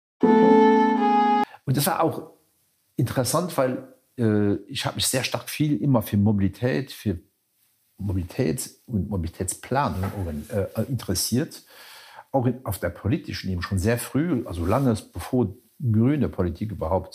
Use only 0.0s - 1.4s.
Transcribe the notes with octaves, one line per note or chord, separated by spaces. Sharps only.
A3 B3 A4
B3 C#4
G#4